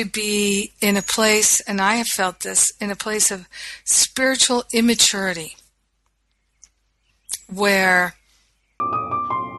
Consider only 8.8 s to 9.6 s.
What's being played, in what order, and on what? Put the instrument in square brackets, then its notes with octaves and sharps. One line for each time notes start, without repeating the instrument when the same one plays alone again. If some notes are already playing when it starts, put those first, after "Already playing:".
Already playing: [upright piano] D6 D#6
D#6
D6
C6